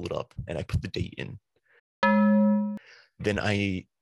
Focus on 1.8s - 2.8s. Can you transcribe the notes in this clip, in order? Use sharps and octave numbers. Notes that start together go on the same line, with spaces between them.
G#3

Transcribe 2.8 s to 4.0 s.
then i